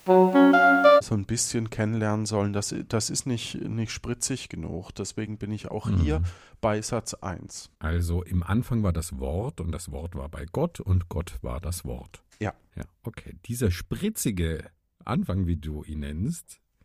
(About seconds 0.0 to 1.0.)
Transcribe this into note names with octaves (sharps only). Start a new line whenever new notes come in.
F#3
C#4
F5
D5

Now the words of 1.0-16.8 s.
so ein bisschen kennenlernen sollen. Das, das ist nicht, nicht spritzig genug. Deswegen bin ich auch mhm. hier bei Satz 1. Also im Anfang war das Wort und das Wort war bei Gott und Gott war das Wort. Ja. Ja, okay. Dieser spritzige Anfang, wie du ihn nennst,